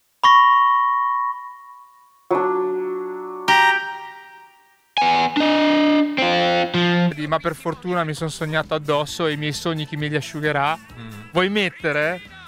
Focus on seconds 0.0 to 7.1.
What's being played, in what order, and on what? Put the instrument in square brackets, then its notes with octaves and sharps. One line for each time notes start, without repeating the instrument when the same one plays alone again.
[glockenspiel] B5 C#6 A#6
[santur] F#3 D4
[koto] G4 [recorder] A#5
[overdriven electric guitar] B3 G#5
D4 D#5
C4 F4
F3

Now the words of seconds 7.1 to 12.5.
di ma per fortuna mi sono sognato addosso e i miei sogni chi me li asciugherà, vuoi mettere?